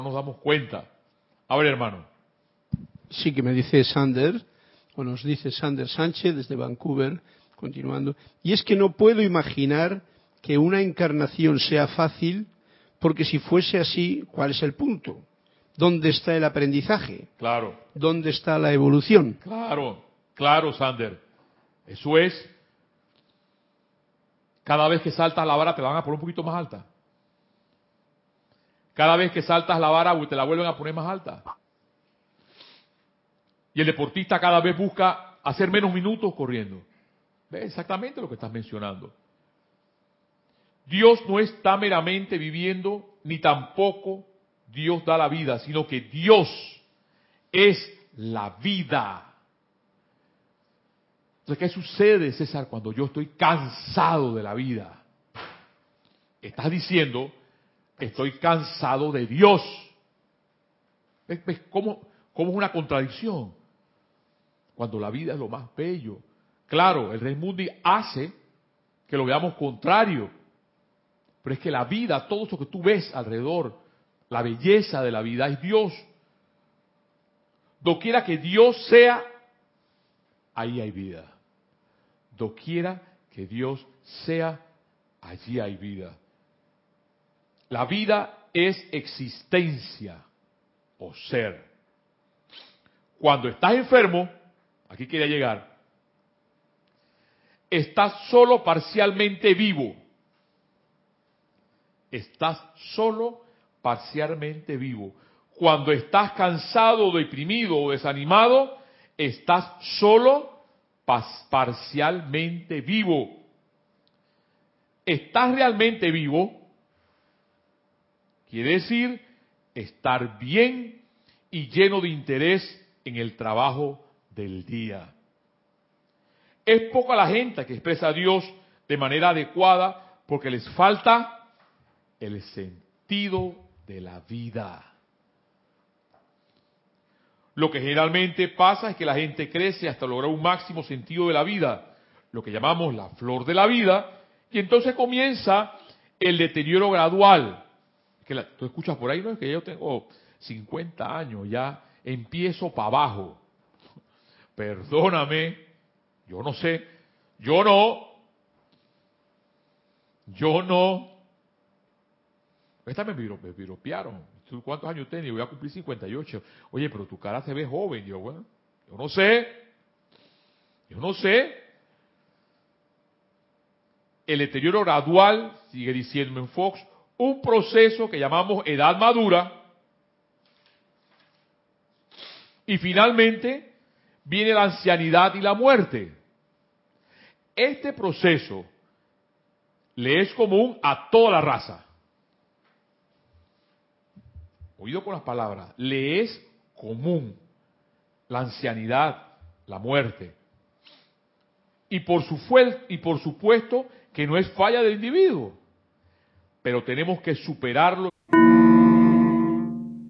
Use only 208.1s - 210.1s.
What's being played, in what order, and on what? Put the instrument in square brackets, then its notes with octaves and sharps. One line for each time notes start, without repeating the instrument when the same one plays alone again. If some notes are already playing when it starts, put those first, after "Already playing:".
[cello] D#2 F3 [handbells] E4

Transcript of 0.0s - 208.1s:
nos damos cuenta. A ver, hermano. Sí, que me dice Sander o nos dice Sander Sánchez desde Vancouver, continuando, y es que no puedo imaginar que una encarnación sea fácil, porque si fuese así, ¿cuál es el punto? ¿Dónde está el aprendizaje? Claro, ¿Dónde está la evolución? claro, claro, Sander. Eso es. Cada vez que saltas la vara te la van a poner un poquito más alta. Cada vez que saltas la vara te la vuelven a poner más alta. Y el deportista cada vez busca hacer menos minutos corriendo. ¿Ves? Exactamente lo que estás mencionando. Dios no está meramente viviendo, ni tampoco Dios da la vida, sino que Dios es la vida. Entonces, ¿qué sucede, César, cuando yo estoy cansado de la vida? Estás diciendo, estoy cansado de Dios. ¿Ves, ves cómo, cómo es una contradicción? Cuando la vida es lo más bello. Claro, el Rey Mundi hace que lo veamos contrario. Pero es que la vida, todo eso que tú ves alrededor, la belleza de la vida es Dios. Doquiera que Dios sea, ahí hay vida. Doquiera que Dios sea, allí hay vida. La vida es existencia o ser. Cuando estás enfermo, aquí quería llegar, estás solo parcialmente vivo. Estás solo parcialmente vivo. Cuando estás cansado, deprimido o desanimado, estás solo parcialmente vivo. Estás realmente vivo, quiere decir estar bien y lleno de interés en el trabajo del día. Es poca la gente que expresa a Dios de manera adecuada porque les falta el sentido de la vida. Lo que generalmente pasa es que la gente crece hasta lograr un máximo sentido de la vida, lo que llamamos la flor de la vida, y entonces comienza el deterioro gradual. Que la, tú escuchas por ahí, ¿no? Es que yo tengo 50 años, ya empiezo para abajo. Perdóname, yo no sé, yo no, yo no. Esta me, me. ¿Tú cuántos años tienes? Yo voy a cumplir 58. Oye, pero tu cara se ve joven. Yo, bueno, yo no sé. Yo no sé. El deterioro gradual, sigue diciendo en Fox, un proceso que llamamos edad madura. Y finalmente viene la ancianidad y la muerte. Este proceso le es común a toda la raza oído con las palabras, le es común la ancianidad, la muerte. Y por, su y por supuesto que no es falla del individuo, pero tenemos que superarlo